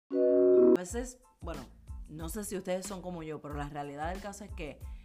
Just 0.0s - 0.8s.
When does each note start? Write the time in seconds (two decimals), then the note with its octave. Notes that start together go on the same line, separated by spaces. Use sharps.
0.11 C#4 F#4 B4 D#5
0.54 B3 E4 G4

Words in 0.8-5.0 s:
veces, bueno, no sé si ustedes son como yo, pero la realidad del caso es que